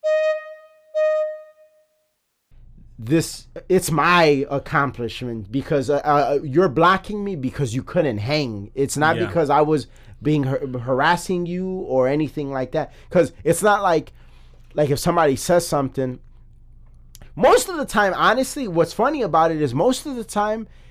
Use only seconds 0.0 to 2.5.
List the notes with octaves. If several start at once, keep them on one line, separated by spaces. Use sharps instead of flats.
D#5
D#5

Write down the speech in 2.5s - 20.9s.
this it's my accomplishment because uh, uh, you're blocking me because you couldn't hang. It's not Yeah. because I was being har- harassing you or anything like that. Because it's not like like if somebody says something. Most of the time, honestly, what's funny about it is most of the time,